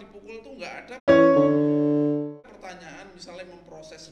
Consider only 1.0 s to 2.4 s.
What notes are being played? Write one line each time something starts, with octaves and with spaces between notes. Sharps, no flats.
E3 C#4 C#5
D3